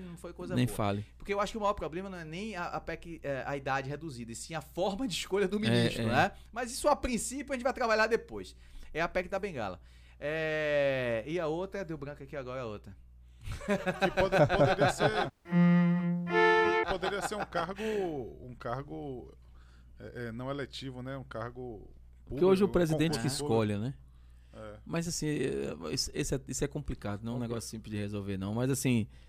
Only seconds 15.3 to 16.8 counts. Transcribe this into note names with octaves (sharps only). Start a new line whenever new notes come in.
F3
F4 A4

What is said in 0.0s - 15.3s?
não foi coisa Nem boa. fale. Porque eu acho que o maior problema não é nem a, a PEC, é, a idade reduzida, e sim a forma de escolha do ministro, é. né? Mas isso a princípio a gente vai trabalhar depois. É a PEC da bengala. É, e a outra, deu branco aqui agora a outra. Que pode- poderia, ser,